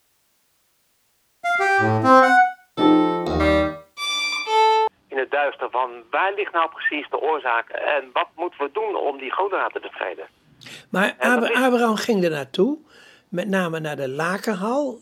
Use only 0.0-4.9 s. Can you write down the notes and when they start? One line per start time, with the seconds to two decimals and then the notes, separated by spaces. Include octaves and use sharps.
1.44 F5
1.60 G4
1.80 A2
2.04 C4
2.22 F#5
2.77 F3 D#4 G4 A4
3.27 D#2
3.40 G3
3.98 D6
4.47 A4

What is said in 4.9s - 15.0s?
in het duister van waar ligt nou precies de oorzaak en wat moeten we doen om die cholera te bestrijden. Maar Abraham ging er naartoe, met name naar de Lakenhal,